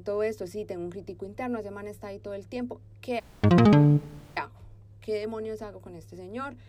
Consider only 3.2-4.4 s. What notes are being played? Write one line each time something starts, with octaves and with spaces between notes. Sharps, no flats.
G#2
F3
A#2
G#3
D3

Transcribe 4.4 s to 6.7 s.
hago? ¿Qué demonios hago con este señor?